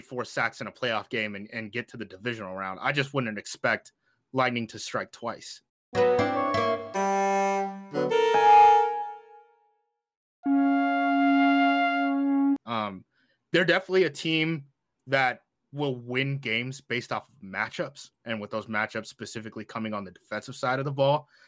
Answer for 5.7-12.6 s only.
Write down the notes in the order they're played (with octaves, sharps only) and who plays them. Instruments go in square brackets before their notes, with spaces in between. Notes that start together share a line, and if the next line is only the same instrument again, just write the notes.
[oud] F#3 B4 [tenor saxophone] B3
[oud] C4 D4 E4
[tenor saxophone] C#5
[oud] A#3 E4
[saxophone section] G3
D3 F#3 B3
A4 A#4
[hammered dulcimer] G#5
[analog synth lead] C#4 [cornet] F5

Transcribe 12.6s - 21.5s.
Um, they're definitely a team that will win games based off of matchups, and with those matchups specifically coming on the defensive side of the ball.